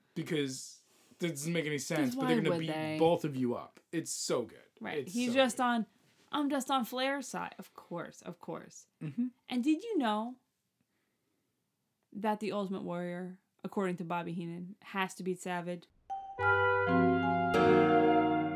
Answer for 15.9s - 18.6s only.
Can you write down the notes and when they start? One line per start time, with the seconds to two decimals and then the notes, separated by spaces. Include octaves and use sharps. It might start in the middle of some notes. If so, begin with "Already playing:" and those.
16.10 G5
16.39 G2 B4 G#5 F6
16.87 F3 C4 F#4 F5
17.23 G#5
17.54 D#3 F#3 A#3